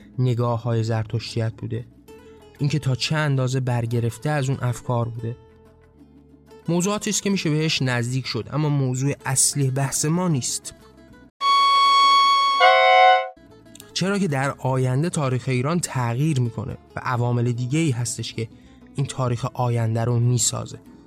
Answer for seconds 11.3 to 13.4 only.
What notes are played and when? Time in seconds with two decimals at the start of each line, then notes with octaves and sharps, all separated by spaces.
11.43 C#6
12.61 C5 E5 F#5